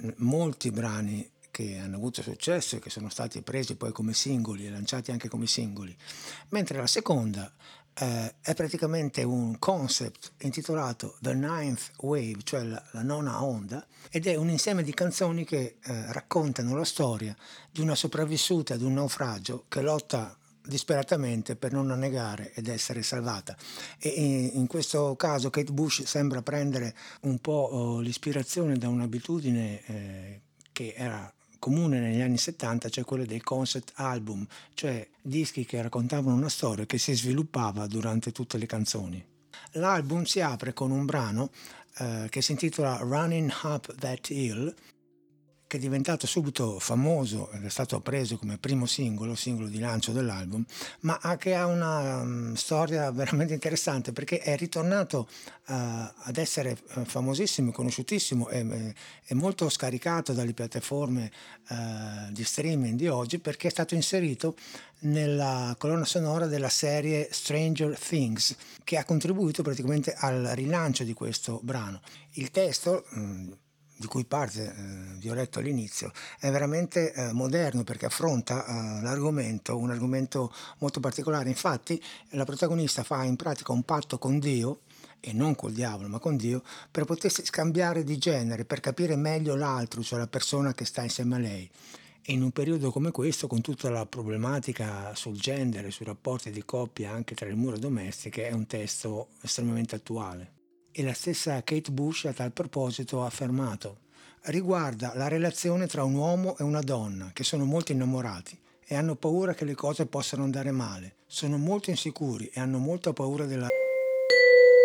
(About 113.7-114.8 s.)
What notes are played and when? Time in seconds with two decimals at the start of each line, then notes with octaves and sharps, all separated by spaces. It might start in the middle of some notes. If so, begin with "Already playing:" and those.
Already playing: C5
114.30 B4